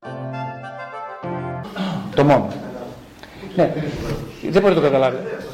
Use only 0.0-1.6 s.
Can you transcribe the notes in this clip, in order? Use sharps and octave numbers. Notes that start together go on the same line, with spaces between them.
C3 A3 F4 D5 G5
F5 A5
D5 G5
C5 F5
A4 D5
G4 C5
F2 C3 F3 D4 F4
G4
F4